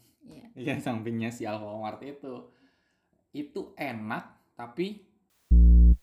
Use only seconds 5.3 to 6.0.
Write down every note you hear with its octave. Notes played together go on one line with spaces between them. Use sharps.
A#1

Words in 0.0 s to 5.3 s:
Iya. Iya sampingnya si Alfamart itu itu enak tapi